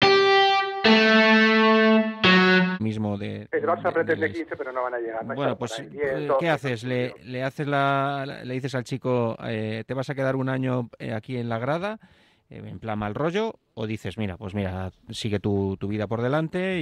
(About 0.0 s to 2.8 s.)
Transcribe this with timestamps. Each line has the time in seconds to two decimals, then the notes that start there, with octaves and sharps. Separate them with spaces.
0.03 G4
0.86 A3
2.25 F#3